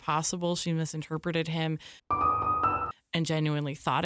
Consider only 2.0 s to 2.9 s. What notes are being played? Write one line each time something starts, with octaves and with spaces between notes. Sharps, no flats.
D6
D#6
D#6
E6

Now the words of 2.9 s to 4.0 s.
and genuinely thought